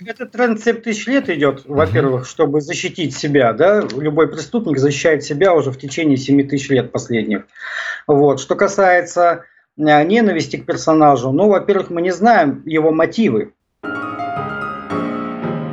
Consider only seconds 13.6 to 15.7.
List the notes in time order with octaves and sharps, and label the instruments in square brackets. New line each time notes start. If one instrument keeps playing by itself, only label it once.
[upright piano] A#1 G#2 G#3 F6
C#6
D#6
F5
C#2 C#3 G#3 D#6
F6
D#6
A#1 A#2 F3 G#3 C#6
D#2 C#3 F3 G#3